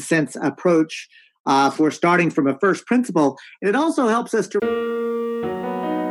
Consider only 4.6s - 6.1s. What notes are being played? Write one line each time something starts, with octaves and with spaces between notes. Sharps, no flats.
A#3
F#3
B3
D#4